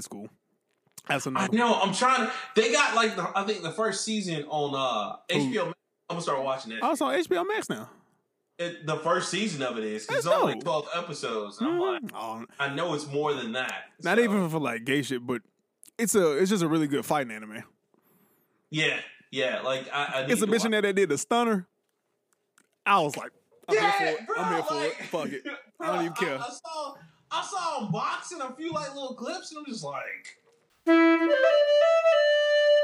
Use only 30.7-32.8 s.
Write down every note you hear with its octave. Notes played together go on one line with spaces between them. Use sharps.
E4
E4
D5
C5
E5
D5
D5
E5
E5
D5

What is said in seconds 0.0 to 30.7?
School. That's I another. know. I'm trying to. They got like the. I think the first season on uh HBO. Max. I'm gonna start watching it. Oh, it's on HBO Max now. it the first season of it is. It's only 12 episodes. And I'm like. Oh, I know it's more than that. not So, even for like gay shit, but it's a it's just a really good fighting anime. Yeah, yeah. Like I. I It's a mission watch- that that did the stunner. I was like, I'm yeah, here for it. bro, I'm here for like, it. Fuck it. I don't even care. I, saw. I saw him boxing a few like little clips, and I'm just like.